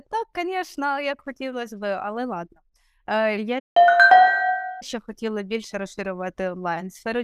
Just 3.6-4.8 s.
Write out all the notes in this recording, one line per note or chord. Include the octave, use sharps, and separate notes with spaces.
F5
F#6
G6
F#5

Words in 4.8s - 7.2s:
ще хотіла більше розширювати онлайн сферу